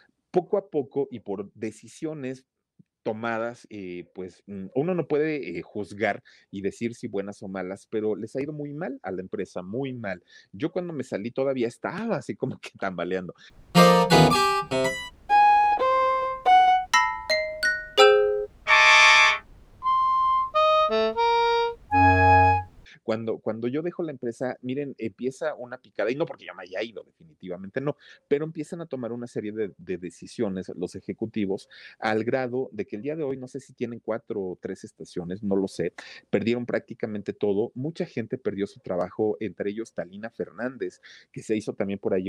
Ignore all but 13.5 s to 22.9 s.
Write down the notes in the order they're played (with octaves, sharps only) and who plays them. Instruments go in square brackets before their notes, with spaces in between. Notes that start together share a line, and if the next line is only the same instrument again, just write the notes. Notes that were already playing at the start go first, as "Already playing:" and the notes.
[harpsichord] F3 A#3 A4 C5 D5 D#5
A1 D#2 B3 F4 B4 G#5
G4 G#5 D6
C3
B5
[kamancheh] G#5
C5
F#5
[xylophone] A5 B5 E6 A#6 C7
D#5 C7
F#6 A#6
G#4 C5 G5 E6 G6 E7
[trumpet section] G#3 A3 D#5 A5 C#6 D6
[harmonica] C6
D#5
A3
A#4
[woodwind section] F#2 G#5